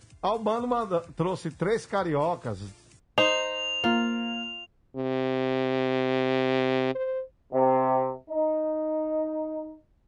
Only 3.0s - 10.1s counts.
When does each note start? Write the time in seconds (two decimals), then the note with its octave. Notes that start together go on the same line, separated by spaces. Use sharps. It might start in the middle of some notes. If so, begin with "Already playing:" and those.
3.18 D#4 C5 F7
3.84 A#3 F4
4.96 C3
6.95 C5
7.52 C3
8.28 D#4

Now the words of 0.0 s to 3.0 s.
Albano manda, trouxe três cariocas,